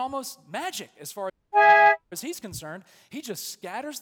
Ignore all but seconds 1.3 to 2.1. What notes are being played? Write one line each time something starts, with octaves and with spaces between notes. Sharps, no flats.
G#4 E5 G#5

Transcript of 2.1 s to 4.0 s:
as he's concerned. He just scatters